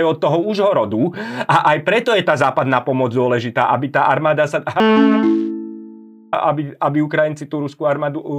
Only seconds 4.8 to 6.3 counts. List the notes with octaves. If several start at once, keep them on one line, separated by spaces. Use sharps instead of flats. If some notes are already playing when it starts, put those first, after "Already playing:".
Already playing: A3
C#4
E4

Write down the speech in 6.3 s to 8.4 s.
aby, aby Ukrajinci tú ruskú armádu